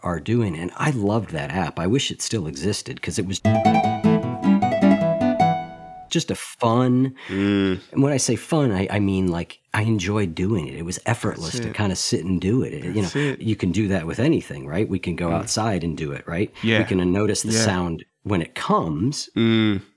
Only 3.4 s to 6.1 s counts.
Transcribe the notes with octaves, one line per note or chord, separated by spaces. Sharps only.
A2 E5
G5
E3 A3 F#5
G5
A2 F#5
E3 A3
B2
G3 C#4 E4
B2 F#5
E5
G3 C#4 E4 D5
E5
E3
B3 D4
E3 F#5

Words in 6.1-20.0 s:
just a fun. Mm. And when I say fun, I, I, mean like I enjoyed doing it. It was effortless it. to kind of sit and do it. you know, it. you can do that with anything, right? We can go mm. outside and do it, right? Yeah. We can notice the yeah. sound when it comes, mm.